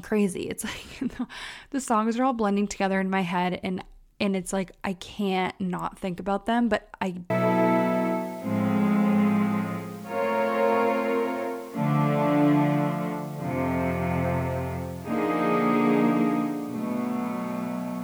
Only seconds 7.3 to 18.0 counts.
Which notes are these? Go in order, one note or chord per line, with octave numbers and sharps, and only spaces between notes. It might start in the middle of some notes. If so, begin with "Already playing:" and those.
Already playing: B2 F#3 B3 E4 A4
A2 F3 G#3 C4
A3 C4 F4 A#4 C#5
D3 F3 A3 D4
F2 C3 F3
D3 F3 A#3 D#4 G#4
B2 F#3 A3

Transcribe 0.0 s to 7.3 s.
crazy. It's like the songs are all blending together in my head and and it's like I can't not think about them, but I